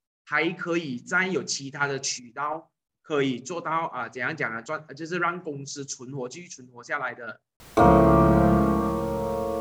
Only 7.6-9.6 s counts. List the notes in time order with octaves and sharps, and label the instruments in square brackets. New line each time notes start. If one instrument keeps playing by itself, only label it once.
[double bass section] C#2 F3 [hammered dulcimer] A2 A#3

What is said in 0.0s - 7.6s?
还可以再有其他的渠道可以做到啊，怎样讲啊，赚就是让公司存活继续存活下来的